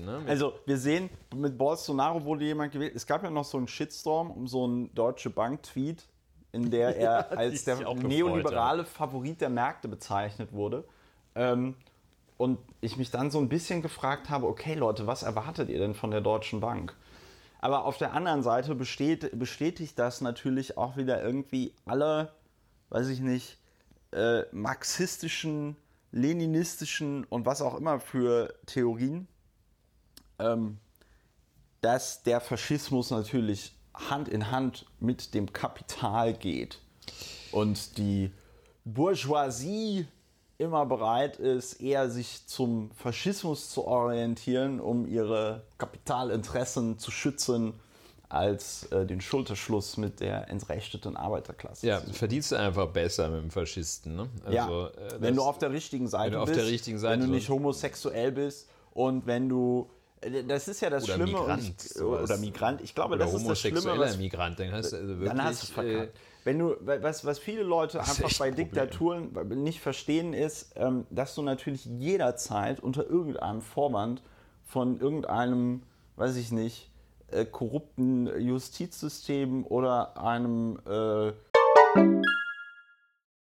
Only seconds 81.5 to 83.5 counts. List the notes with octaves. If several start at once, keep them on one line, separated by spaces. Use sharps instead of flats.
A#4 C5 D5 A5 C#6
G#4 A4 D5 F#5 A#5 B5
G3 C#4 E4
F6 G#6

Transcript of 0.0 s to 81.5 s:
Ne? Also, wir sehen, mit Bolsonaro wurde jemand gewählt. Es gab ja noch so einen Shitstorm um so einen Deutsche Bank-Tweet, in der er ja, als der neoliberale Favorit der Märkte bezeichnet wurde. Ähm, und ich mich dann so ein bisschen gefragt habe, okay Leute, was erwartet ihr denn von der Deutschen Bank? Aber auf der anderen Seite besteht, bestätigt das natürlich auch wieder irgendwie alle, weiß ich nicht, äh, marxistischen, leninistischen und was auch immer für Theorien, ähm, dass der Faschismus natürlich Hand in Hand mit dem Kapital geht und die Bourgeoisie immer bereit ist, eher sich zum Faschismus zu orientieren, um ihre Kapitalinteressen zu schützen, als äh, den Schulterschluss mit der entrechteten Arbeiterklasse. Ja, verdienst du einfach besser mit dem Faschisten. Ne? Also, ja, äh, wenn du auf der richtigen Seite bist, richtigen Seite wenn du nicht homosexuell bist und wenn du das ist ja das oder Schlimme. Migrant, ich, oder Migrant. Ich glaube, das ist das Schlimme. Was, Migrant, dann hast du also wirklich. Dann hast du verkackt. Äh, Wenn du, was, was viele Leute einfach bei Diktaturen nicht verstehen, ist, ähm, dass du natürlich jederzeit unter irgendeinem Vorwand von irgendeinem, weiß ich nicht, äh, korrupten Justizsystem oder einem äh,